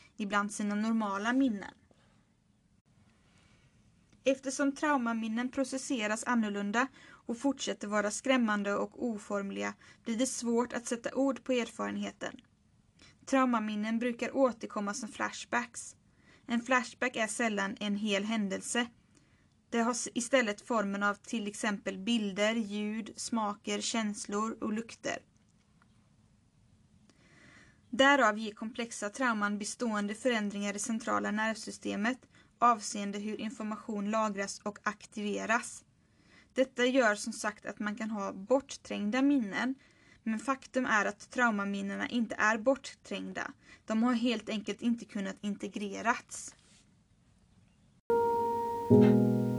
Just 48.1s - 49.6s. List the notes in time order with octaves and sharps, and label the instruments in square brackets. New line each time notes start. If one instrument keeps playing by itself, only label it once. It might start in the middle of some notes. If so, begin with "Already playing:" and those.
Already playing: [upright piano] A#4
B2 G#3 B3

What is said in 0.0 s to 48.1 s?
ibland sina normala minnen. Eftersom traumaminnen processeras annorlunda och fortsätter vara skrämmande och oformliga blir det svårt att sätta ord på erfarenheten. Traumaminnen brukar återkomma som flashbacks. En flashback är sällan en hel händelse. Det har istället formen av till exempel bilder, ljud, smaker, känslor och lukter. Därav ger komplexa trauman bestående förändringar i centrala nervsystemet avseende hur information lagras och aktiveras. Detta gör som sagt att man kan ha bortträngda minnen men faktum är att traumaminnena inte är bortträngda. De har helt enkelt inte kunnat integrerats.